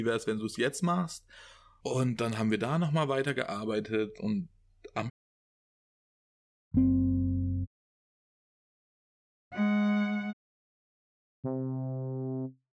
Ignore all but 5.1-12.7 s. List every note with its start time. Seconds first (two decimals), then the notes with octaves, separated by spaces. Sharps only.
6.74 F#1 C4
9.54 G#3 F#5
11.44 C3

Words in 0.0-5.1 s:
wär's, wenn du es jetzt machst? Und dann haben wir da nochmal weitergearbeitet und am